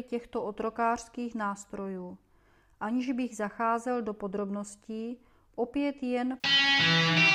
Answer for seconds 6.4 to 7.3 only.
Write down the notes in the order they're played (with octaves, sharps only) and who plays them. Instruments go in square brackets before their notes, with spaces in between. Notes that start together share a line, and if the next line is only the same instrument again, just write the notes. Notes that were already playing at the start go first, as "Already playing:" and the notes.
[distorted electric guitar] C#4
E3
G4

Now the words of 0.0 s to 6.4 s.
těchto otrokářských nástrojů. Aniž bych zacházel do podrobností, opět jen